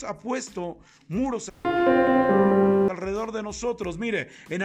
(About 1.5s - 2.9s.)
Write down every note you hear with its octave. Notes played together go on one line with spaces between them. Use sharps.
F4
C4
C4
G3
G3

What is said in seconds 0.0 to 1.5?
ha puesto muros